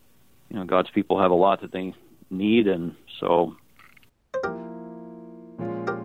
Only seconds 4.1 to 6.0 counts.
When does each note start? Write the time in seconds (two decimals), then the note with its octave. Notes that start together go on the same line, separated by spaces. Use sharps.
4.34 C5
4.43 F3 A#3 E4 G4 A#4
5.58 A#2 F3 G#3 C#4 F4
5.87 G4 A#4